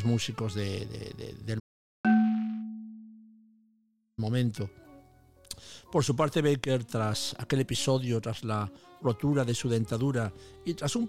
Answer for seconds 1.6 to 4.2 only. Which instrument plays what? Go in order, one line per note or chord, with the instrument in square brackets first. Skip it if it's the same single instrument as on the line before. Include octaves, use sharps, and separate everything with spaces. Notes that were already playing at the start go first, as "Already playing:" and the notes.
[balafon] A3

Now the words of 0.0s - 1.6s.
músicos del